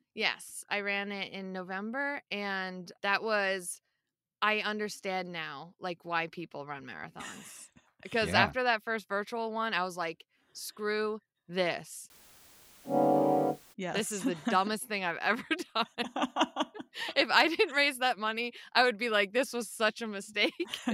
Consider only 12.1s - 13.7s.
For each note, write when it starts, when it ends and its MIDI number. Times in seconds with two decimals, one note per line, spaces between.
12.87 13.50 50
12.87 13.50 51
12.87 13.50 55
12.87 13.50 58
12.87 13.50 59
12.87 13.50 61